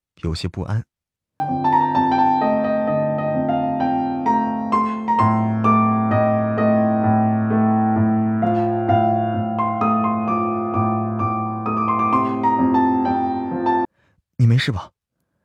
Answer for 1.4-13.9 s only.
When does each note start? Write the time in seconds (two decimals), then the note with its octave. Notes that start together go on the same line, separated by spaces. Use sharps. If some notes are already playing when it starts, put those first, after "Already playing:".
Already playing: D3 G5
1.48 F2
1.64 A5
1.73 A#5
1.81 A5
1.95 F2 A5
2.11 G5
2.18 A5
2.41 A3 D#5
2.64 D#5
2.87 D3 D#5
3.18 D#5
3.34 F2
3.49 F5
3.80 F2 G5
4.26 A3 A#5
4.72 A3 C6
5.08 A#5
5.19 A2 C6
5.64 A3 D6
6.10 A2 D#5
6.57 A3 D#5
7.03 A2
7.50 A3
7.96 A2
8.42 F3 F5
8.88 A2 F5
9.34 A2
9.59 C6
9.81 A3 D#6
10.04 C6
10.28 F3 D6
10.74 A2 D6
11.19 A2 D6
11.66 A3 D#6
11.77 D6
11.88 C6
11.99 D6
12.12 C3 C6
12.43 A#5
12.59 F2
12.74 A5
13.05 F2 G5
13.51 F3
13.66 A5